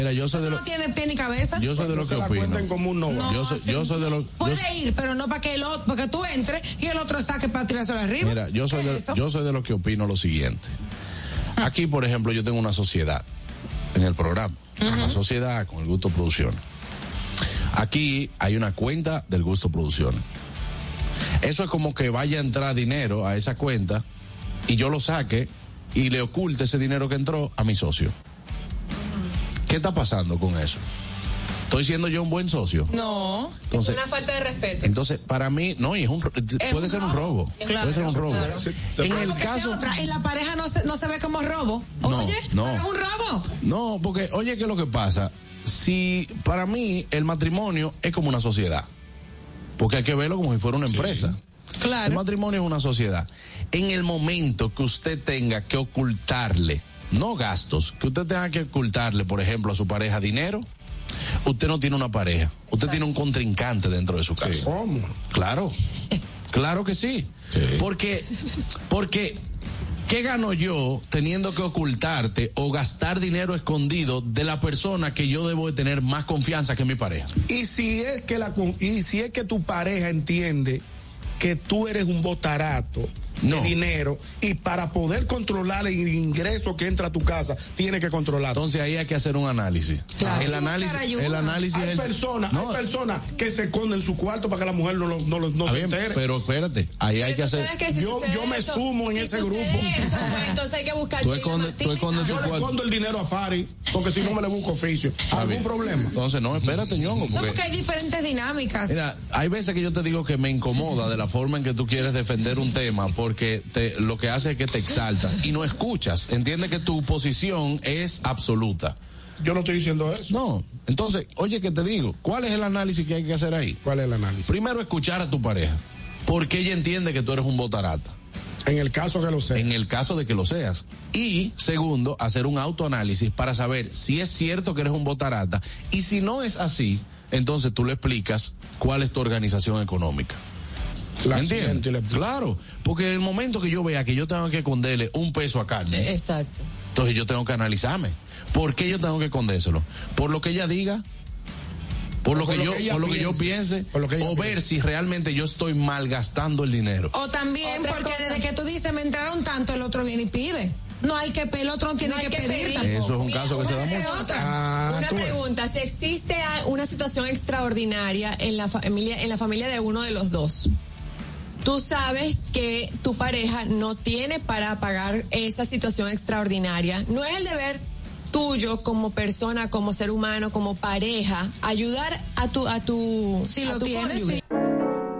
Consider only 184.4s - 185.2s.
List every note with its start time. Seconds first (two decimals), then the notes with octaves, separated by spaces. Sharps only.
184.50 D#3 A3 C#4 F4
184.79 F#3 C4 F#4 A4